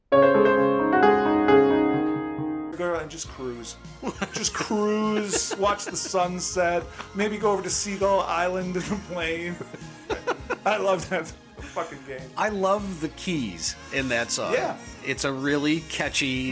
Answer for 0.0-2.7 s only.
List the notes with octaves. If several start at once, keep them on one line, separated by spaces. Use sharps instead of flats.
C#3 C#5
C5
G#3 A4
C5
C#3
D#4
F#4
G#3 G#4
D#4
C#3 G#4
D#4
D#3
D#3
D#3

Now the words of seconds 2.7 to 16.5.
a girl and just cruise just cruise watch the sunset maybe go over to Seagull Island in a plane I love that fucking game I love the keys in that song. Yeah. Mm-hmm. It's a really catchy